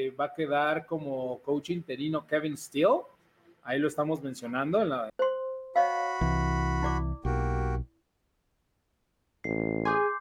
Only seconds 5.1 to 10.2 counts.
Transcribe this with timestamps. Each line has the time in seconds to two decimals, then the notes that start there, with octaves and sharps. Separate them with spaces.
5.19 C5 C6
5.76 F#4 C#5 D#5 F5 B5
6.21 C2 E3
6.83 E4 D5 D6
7.25 B1 A#3 F#4 G4
9.44 A1 C7
9.85 G#4 G#5 C6 D6 G6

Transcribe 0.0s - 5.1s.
va a quedar como coach interino Kevin Steele. Ahí lo estamos mencionando